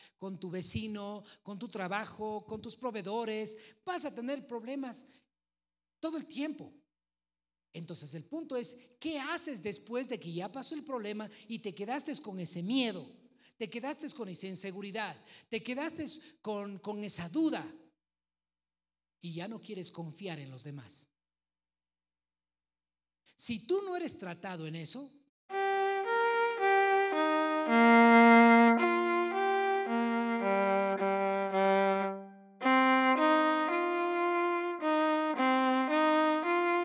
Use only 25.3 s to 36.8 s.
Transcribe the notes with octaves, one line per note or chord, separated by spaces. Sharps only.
G4
A#4
G4
D#4
A#3
F4
G4
A#3
G3
G3
G3
C4
D#4
F4
D#4
C4
D#4
F4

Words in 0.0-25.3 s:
con tu vecino, con tu trabajo, con tus proveedores. Vas a tener problemas todo el tiempo. Entonces el punto es, ¿qué haces después de que ya pasó el problema y te quedaste con ese miedo? Te quedaste con esa inseguridad, te quedaste con, con esa duda y ya no quieres confiar en los demás. Si tú no eres tratado en eso,